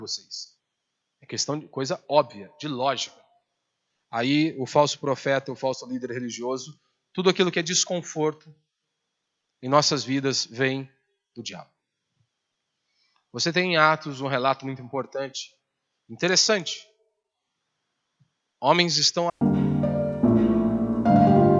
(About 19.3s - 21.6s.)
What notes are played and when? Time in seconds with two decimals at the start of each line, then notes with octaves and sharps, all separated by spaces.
19.41 F2 D3 G3 A#3
19.83 D5
20.23 A#1 A2 F3 A3
21.05 A1 F5
21.08 G2 D3
21.16 F5
21.27 G4
21.36 F4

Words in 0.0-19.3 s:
vocês. É questão de coisa óbvia, de lógica. Aí o falso profeta, o falso líder religioso, tudo aquilo que é desconforto em nossas vidas vem do diabo. Você tem em Atos um relato muito importante, interessante. Homens estão